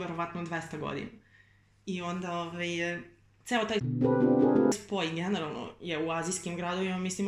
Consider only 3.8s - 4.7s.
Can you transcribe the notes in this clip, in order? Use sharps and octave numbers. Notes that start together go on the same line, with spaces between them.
B2 D3
C4 G4 A4 B4
B3 C4 D4 F4 G4
C4 D4 F4 G#4 A#4
A3 C4 F4 G4 B4